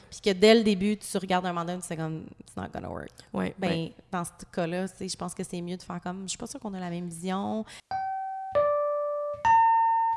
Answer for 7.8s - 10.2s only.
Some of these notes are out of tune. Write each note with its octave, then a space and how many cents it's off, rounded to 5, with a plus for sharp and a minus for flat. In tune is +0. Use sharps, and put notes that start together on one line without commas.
G5 -35
D5 -5
A#5 -45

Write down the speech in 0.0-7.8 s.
puis que dès le début, tu regardes un mandat et tu sais comme «it's not gonna work». Ouais, Ben, ouais. dans ce cas-là, je pense que c'est mieux de faire comme, je suis pas sûre qu'on a la même vision,